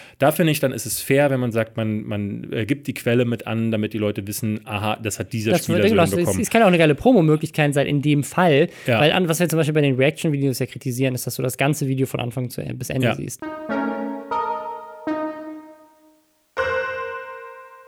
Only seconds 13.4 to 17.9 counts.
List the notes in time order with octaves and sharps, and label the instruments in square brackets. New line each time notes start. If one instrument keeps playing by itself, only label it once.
[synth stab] D#4
A3 C#4 A#4
A4 A#4 D#5
D#4
[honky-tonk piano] A#4 C5 F#6